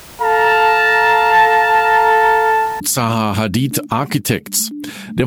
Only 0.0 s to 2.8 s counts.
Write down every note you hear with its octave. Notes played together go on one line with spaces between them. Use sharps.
A4 F5 A5 A#5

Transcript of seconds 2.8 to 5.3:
Zaha Hadid Architects. Der